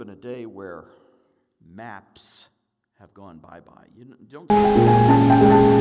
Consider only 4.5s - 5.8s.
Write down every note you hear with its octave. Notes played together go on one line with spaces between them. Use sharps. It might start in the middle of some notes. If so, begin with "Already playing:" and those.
Already playing: G#3 G#5
G5
A#2
G#5
C#4 A5
G5
G#3
A5